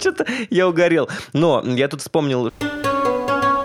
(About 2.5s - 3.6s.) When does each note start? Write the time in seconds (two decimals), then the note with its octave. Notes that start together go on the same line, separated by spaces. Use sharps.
2.61 D4
2.84 C#4
3.05 B3
3.28 C#4
3.42 C#4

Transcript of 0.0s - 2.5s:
что-то, я угорел. Но я тут вспомнил